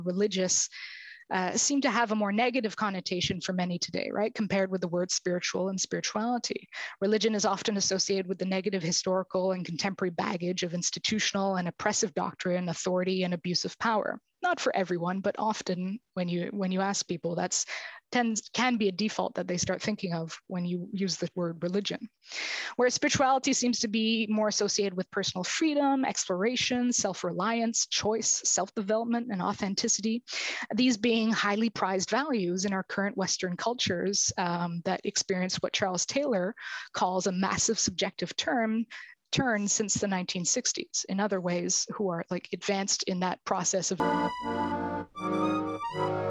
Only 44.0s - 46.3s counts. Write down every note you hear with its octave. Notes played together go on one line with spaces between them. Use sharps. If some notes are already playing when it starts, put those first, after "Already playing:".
Already playing: F#2 F3 A#3 D4 B5
F#2 F3 A#3 D4
G#2 D#3 F#3 D6
D6
D#6
D6
A#5
G#2 D#3 F#3 B5